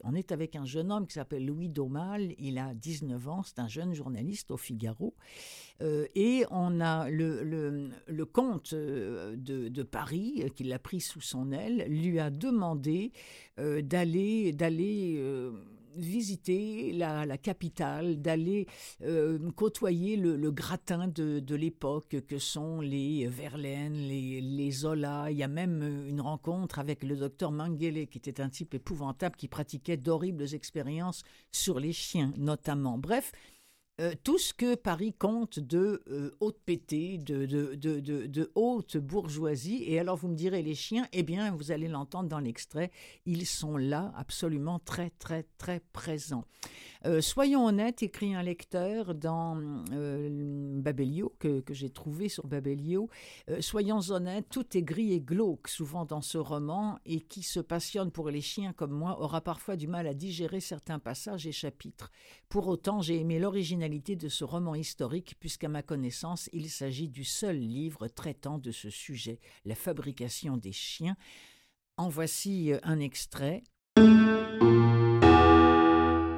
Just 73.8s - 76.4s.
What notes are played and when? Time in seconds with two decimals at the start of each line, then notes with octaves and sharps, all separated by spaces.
73.97 A3
74.61 A#2
75.22 E2